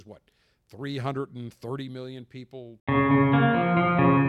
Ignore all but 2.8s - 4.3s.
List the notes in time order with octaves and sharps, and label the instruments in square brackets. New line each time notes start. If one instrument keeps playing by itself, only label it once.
[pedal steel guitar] C#3
C#3
A#3
F3
F3
C#3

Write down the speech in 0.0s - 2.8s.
what 330 million people,